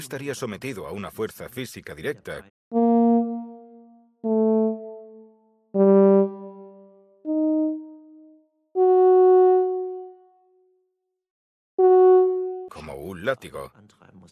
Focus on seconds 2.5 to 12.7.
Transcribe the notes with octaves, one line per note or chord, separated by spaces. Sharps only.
A#3
A3
G3
D#4
F#4
F#4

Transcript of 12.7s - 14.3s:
como un látigo.